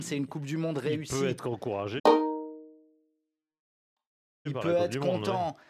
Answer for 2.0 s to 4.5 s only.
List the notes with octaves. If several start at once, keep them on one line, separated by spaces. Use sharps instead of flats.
D#4 A#4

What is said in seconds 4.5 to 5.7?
Il peut être content.